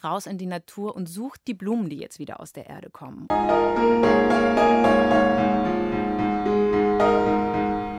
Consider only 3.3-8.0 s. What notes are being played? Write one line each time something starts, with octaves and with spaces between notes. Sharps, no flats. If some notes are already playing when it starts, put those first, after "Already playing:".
Already playing: G#2 F3 D#5 G#5 A#5
F3 A#4 D#5
A#3 A#4
G#2 G#4 C#5
A#3 C#5 F5
A#3 D#5 G#5
G#2 C#5 F5
G#2 C#5 F5
G#2
F3
G#2
G#2
G#3
G#2
G#2 A#4 D#5
G#2
G#2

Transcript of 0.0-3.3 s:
raus in die Natur und sucht die Blumen, die jetzt wieder aus der Erde kommen